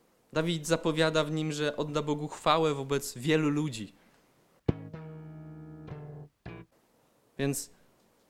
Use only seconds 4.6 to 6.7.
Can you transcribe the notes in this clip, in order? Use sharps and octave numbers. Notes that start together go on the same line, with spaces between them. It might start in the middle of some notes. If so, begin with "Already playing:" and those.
G#2 D#3 C#4
D2 D#3
E1 D3
A#1 E3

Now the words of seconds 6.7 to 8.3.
Więc